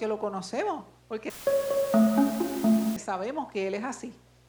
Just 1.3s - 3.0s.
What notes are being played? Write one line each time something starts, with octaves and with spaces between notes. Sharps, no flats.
C#5
C#5
A3
C#4
F4
A3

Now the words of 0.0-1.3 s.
que lo conocemos, porque